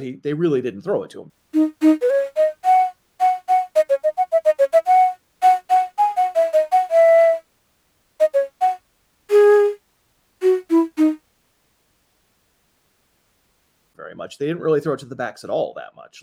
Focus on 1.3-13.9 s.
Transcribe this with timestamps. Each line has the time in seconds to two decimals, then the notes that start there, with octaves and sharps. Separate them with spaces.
1.54 D#4
1.82 D#4
2.02 B4
2.10 C#5
2.37 D#5
2.65 F#5
3.20 F#5
3.49 F#5
3.76 D#5
3.90 C#5
4.04 D#5
4.17 F#5
4.32 E5
4.45 D#5
4.59 C#5
4.73 E5
4.87 F#5
5.43 F#5
5.70 F#5
5.98 G#5
6.17 F#5
6.35 E5
6.53 D#5
6.72 F#5
6.91 E5
8.20 D#5
8.34 C#5
8.61 F#5
9.31 G#4
10.42 F#4
10.70 E4
10.98 D#4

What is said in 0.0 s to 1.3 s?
they they really didn't throw it to him